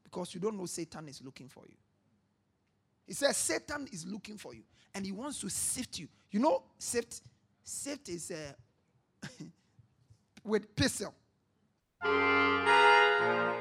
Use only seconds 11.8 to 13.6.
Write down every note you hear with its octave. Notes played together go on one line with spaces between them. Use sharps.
F#2 G4 G#4 F5 A5 C6
G#4 B4 F5 A5 A#5
A#2 F3